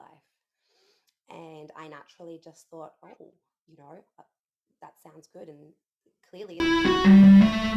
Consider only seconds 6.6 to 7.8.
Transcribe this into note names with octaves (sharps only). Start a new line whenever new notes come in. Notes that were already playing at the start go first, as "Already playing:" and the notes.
Already playing: E4
F#4
G3
G3
A3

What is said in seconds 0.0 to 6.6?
life. And I naturally just thought, oh, you know, uh, that sounds good. And clearly